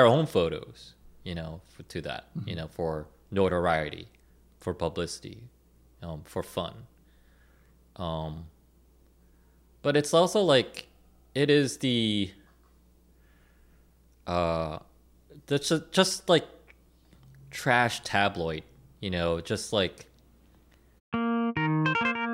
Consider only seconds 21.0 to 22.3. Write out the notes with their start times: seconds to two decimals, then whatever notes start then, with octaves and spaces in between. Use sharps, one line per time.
21.14 A#3
21.57 D#3 A#4
21.86 C5
21.95 A#4
22.01 A#3 C5
22.15 A#4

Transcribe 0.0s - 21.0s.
own photos, you know, for, to that, you know, for notoriety, for publicity, um, for fun. Um, but it's also like it is the uh, that's just, just like trash tabloid, you know, just like